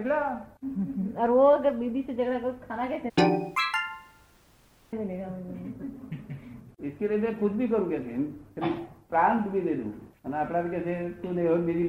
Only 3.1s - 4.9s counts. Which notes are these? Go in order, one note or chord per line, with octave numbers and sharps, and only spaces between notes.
D#3 F3 D4 F#4 G4 D#7
C6 D6 E6 G#6 B6 C7
A5 C6 F6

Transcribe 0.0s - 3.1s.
झगड़ा? और वो अगर बीबी से झगड़ा करो खाना कैसे